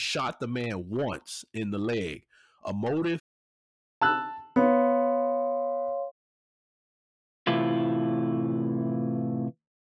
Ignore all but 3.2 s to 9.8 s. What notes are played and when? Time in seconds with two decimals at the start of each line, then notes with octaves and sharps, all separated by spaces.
4.01 A5 E6 F#6
4.56 B3 C#5 F5 C6
7.47 A2 C3 E3 E4 F4